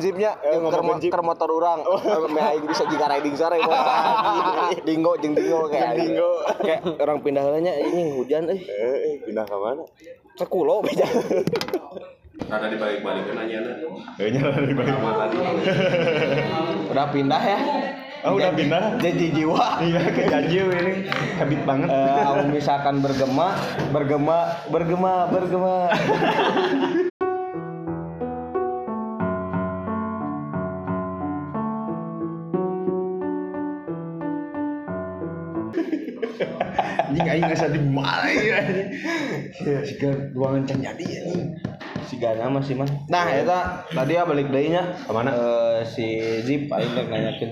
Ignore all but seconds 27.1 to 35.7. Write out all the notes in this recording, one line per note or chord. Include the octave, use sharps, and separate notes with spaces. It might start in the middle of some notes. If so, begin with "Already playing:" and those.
F#4
E3
E2
B3
F#4
A3
F#2
F#2
A3
D3
F#2
F#2
D3
A3
E3
E3
F#3
F#3
D4
D4
E3
D4
D4
F#2
E3
A2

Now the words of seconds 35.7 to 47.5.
Anjing aing asa di mana ya. Siga ruangan can jadi anjing. si Gana masih man. Nah, eta tadi ya balik deui nya. Ke mana? Eh, si Zip aing rek nanyakeun